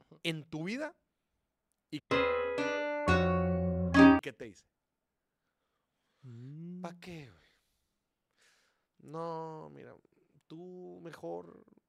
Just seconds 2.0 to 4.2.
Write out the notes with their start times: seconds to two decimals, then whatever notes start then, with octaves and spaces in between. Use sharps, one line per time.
2.11 C4 G#4 B4
2.58 D4
3.08 F2 F#4 C#5
3.94 C#4 D#4 G4